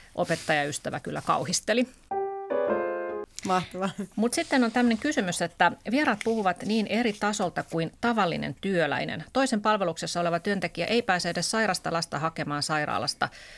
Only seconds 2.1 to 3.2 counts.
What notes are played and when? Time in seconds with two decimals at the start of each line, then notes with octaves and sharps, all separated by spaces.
2.11 G4
2.50 C4 G#4 B4 C#5 D5
2.67 G#3 F4 A4 C5
3.09 G#4